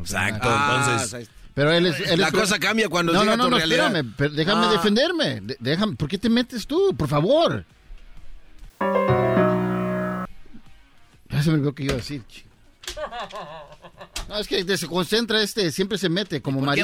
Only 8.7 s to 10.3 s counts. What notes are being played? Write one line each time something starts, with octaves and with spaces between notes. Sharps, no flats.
G3 C#5
C5
B1 F#4
E4
F#3 D#4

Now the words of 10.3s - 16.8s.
Ya se me olvidó que iba a decir. No, es que se concentra este, siempre se mete como ¿Por María.